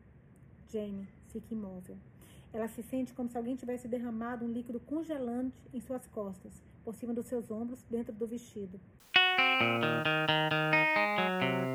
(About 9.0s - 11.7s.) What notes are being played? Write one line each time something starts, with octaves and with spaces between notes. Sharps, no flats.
F#4
C4
A#2
D#3
D#3
D#3
D#3
D#4
G#3
F#3
C3